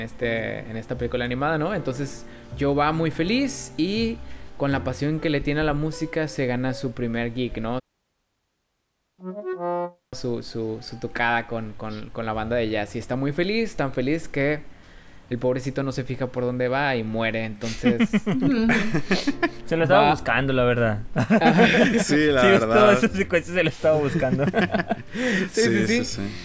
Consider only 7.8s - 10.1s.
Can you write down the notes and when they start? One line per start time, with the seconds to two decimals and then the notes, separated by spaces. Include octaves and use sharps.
9.21 F#3
9.33 G#3
9.44 F#4
9.55 F3